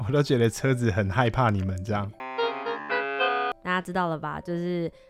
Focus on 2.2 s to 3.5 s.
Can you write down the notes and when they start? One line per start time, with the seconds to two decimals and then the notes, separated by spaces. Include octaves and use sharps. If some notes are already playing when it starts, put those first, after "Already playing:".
Already playing: C3
2.38 C#3 A#4
2.64 D2 A#4
2.90 C#3 B4
3.17 B3 C5